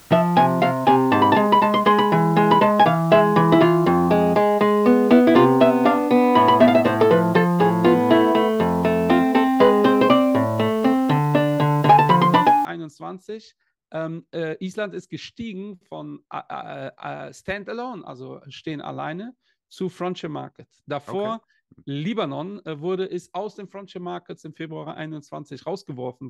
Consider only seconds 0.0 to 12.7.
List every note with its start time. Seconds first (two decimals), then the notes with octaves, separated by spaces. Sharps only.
0.12 F3 E5
0.37 C3 G#5
0.62 C3 F5
0.87 C3 G#5
1.12 G#2 A5
1.22 B5
1.32 A5
1.36 G#3
1.52 B5
1.62 G#3 A5
1.74 C6
1.86 G#3 C6
1.98 B5
2.12 E3
2.37 G#3
2.51 B5
2.61 G#3 A5
2.79 G#5
2.86 E3 F5
3.12 G#3 E5
3.36 E3
3.52 E4
3.61 E3 F4
3.86 F2
4.11 G#3
4.36 G#3
4.61 G#3
4.86 B3
5.11 B3 E4
5.27 E4
5.35 C3 F4
5.60 B3 E5
5.85 D4 F5
6.11 B3
6.35 A2 B5
6.48 B5
6.60 B3 E5
6.68 F5
6.75 E5
6.85 A2 C5
7.01 A4
7.11 F3 B4
7.35 F3 A4
7.60 A2 G#4
7.85 B3 F4
8.11 A3 E4
8.35 A3
8.60 F2
8.85 A3
9.10 C4 F4
9.35 C4 A4
9.60 G#3 B4
9.84 C4 C5
10.01 C5
10.10 C4 D5
10.35 A2
10.59 A3
10.84 C4
11.09 D3
11.35 D4
11.60 D3
11.84 D3
11.89 G#5
11.99 A5
12.09 F3 B5
12.22 C6
12.34 D4 B5
12.47 G#5